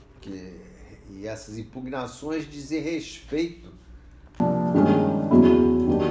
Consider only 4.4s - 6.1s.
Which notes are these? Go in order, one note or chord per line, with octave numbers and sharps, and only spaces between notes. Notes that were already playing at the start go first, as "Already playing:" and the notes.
Already playing: C2 A#2 F3 A#3 D4
G2 D#3 G#3 C#4
E2 C#3 F#3 B3 E4
D#3 F#3 A#3 D4 G4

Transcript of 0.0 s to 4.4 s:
que, e essas impugnações dizem respeito